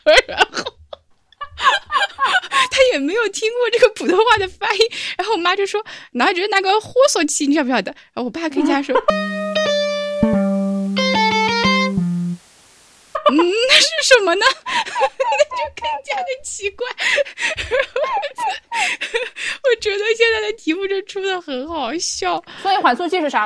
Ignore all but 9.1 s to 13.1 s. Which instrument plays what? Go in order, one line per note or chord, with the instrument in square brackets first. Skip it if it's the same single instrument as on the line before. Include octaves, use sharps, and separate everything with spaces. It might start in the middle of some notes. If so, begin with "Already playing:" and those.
Already playing: [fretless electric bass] G3 [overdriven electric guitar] D#5
[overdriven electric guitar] D#5
D5
[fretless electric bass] A3
G3
[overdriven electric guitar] C5
A4
A4
A#4
[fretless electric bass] G3 [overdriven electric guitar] C5
[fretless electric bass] F3